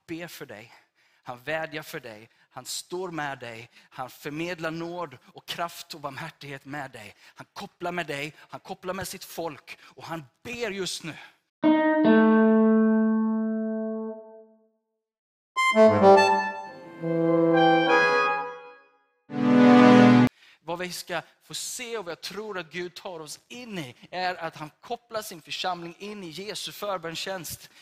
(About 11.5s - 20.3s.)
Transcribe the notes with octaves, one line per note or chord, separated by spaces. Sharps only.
D#4
A3
C6
A3
G#2
G3
A5
C5
E3
G5
C#4 G#4 B4 G#5
B2 D3 G#3 B3 D4